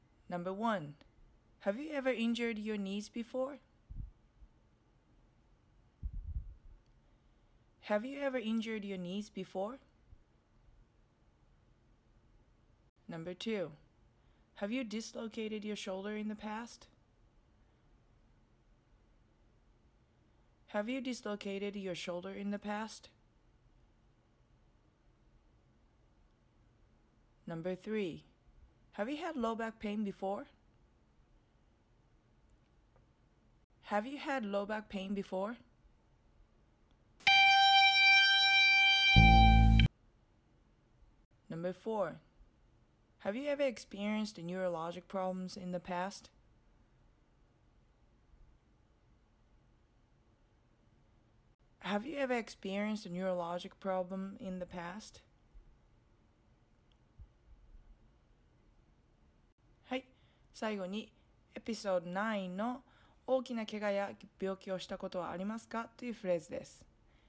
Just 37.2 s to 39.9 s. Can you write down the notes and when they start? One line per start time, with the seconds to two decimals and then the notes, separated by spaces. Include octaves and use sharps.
37.28 G5
39.16 A1